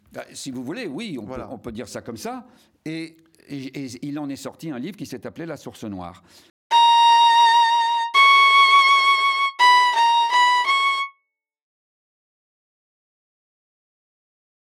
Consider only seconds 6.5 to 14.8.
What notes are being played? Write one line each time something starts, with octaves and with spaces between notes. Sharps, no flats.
A#5
C#6
B5
A#5
B5
C#6